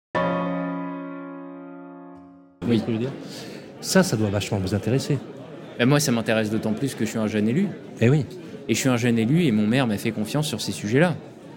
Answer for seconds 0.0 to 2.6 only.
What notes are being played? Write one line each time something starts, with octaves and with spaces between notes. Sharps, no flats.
F3 C#4 D#5 B5 C#6 A6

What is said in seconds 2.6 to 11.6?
Vous Oui. ce que je veux dire? Ça, ça doit vachement vous intéresser. Ben, moi, ça m'intéresse d'autant plus que je suis un jeune élu. Eh oui. Et je suis un jeune élu et mon maire m'a fait confiance sur ces sujets-là.